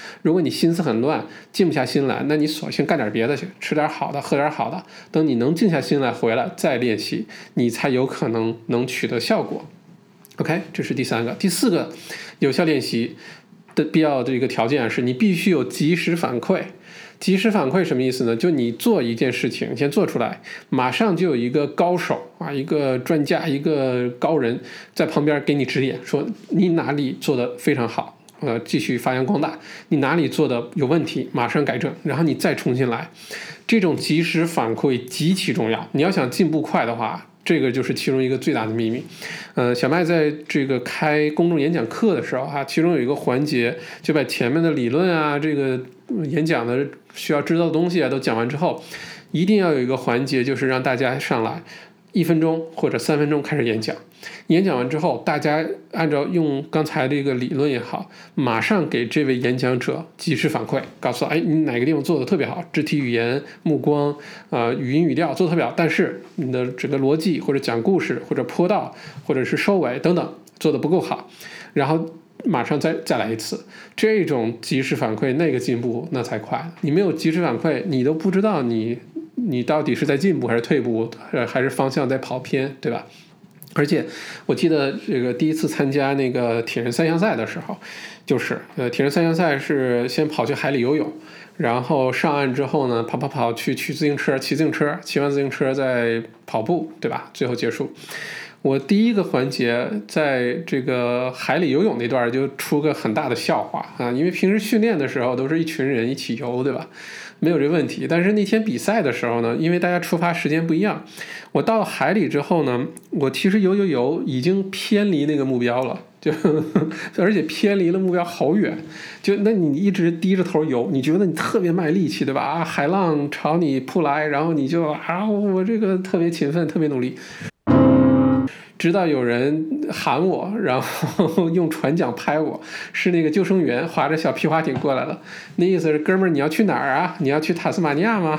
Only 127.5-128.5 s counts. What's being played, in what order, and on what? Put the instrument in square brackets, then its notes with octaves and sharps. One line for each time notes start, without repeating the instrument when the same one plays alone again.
[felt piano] G2 A#2 C#3 C4 E4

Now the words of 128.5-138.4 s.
直到有人喊我，然后用船桨拍我，是那个救生员划着小皮划艇过来了。那意思是，哥们儿，你要去哪儿啊？你要去塔斯马尼亚吗？